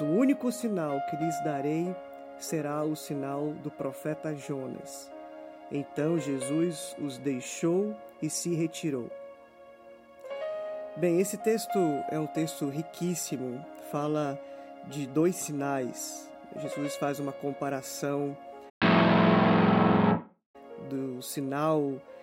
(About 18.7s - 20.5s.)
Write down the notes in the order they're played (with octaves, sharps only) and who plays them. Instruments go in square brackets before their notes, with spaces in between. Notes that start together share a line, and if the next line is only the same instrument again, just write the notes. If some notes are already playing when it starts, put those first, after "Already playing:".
[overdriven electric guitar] F2 A2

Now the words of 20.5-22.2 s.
do sinal